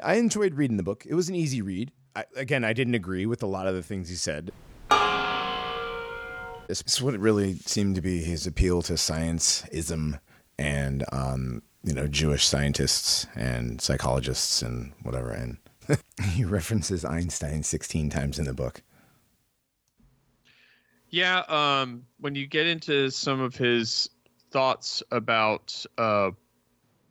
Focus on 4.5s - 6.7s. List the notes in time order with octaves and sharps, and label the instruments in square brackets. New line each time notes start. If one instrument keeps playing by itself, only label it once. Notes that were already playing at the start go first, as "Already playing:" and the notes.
[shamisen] G#4 [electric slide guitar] A#4 C5 F#5 [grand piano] D6